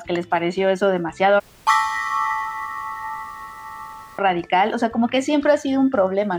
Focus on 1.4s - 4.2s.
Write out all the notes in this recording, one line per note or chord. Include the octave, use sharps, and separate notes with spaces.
A5 C#6 D6 E6 A#6 B6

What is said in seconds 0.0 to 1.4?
que les pareció eso demasiado